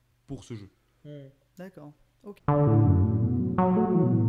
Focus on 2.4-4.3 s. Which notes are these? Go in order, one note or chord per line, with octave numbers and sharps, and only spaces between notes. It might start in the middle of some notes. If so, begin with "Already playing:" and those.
D3
A2
F#2
A2
B2
F#3
F#3
A3
F#3
E3
B2
A2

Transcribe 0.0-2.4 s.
pour ce jeu. D'accord. Ok.